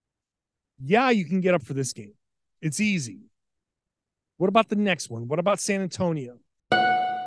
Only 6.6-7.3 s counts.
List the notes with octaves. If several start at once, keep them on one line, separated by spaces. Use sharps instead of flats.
F#5